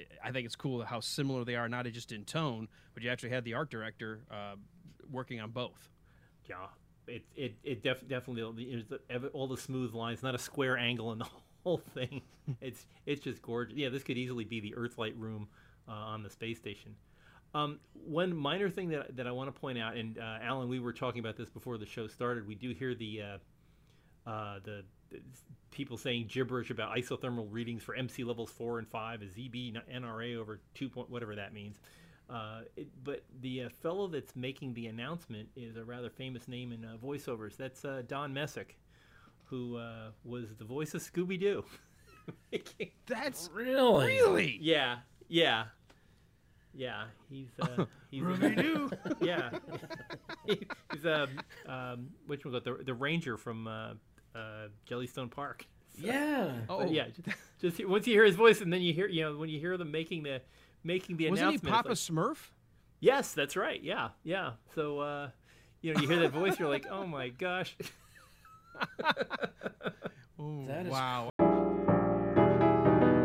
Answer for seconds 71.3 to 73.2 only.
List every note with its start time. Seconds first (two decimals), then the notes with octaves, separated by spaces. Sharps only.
71.39 A#1 A#2 G3 E4 G#4
71.88 A#1 A#2 G3
72.36 E2 B2 G3 E4 G#4
72.61 E4 G#4
72.85 E2 B2 G3 D#4 G4
73.01 B3 D#4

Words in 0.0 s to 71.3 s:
I, think it's cool how similar they are, not just in tone, but you actually had the art director uh, working on both. yeah, it it it def- definitely all the smooth lines, not a square angle in the whole thing. it's it's just gorgeous. Yeah, this could easily be the Earthlight room uh, on the space station. Um, one minor thing that that I want to point out, and uh, Alan, we were talking about this before the show started. We do hear the uh, uh, the, the people saying gibberish about isothermal readings for MC levels four and five, a ZB NRA over two point whatever that means. Uh, it, but the uh, fellow that's making the announcement is a rather famous name in uh, voiceovers. That's uh, Don Messick, who uh, was the voice of Scooby Doo. That's really, really yeah, yeah, yeah. He's uh, he's yeah. he's um, um, which one got the the ranger from uh, uh, Jellystone Park. yeah. oh yeah, just, just once you hear his voice, and then you hear you know when you hear them making the making the wasn't he announcement. it's Papa like- Smurf? yes, that's right. Yeah, yeah. So uh, you know you hear that voice, you're like, oh my gosh. Oh, That is wow!